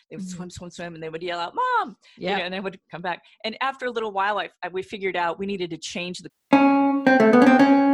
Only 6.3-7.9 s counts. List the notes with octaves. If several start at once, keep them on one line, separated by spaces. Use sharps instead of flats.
C#4
C4
A3
B3
C#4
C4
C#4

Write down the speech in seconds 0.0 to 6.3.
They would swim, swim, swim, and they would yell out, "Mom!" you yeah know, and I would come back. And after a little while, I, I we figured out we needed to change the